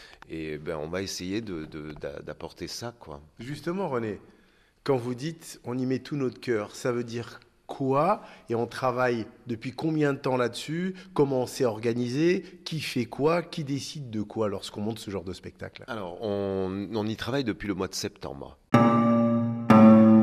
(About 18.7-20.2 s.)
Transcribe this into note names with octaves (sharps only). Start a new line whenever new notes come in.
A#2
A2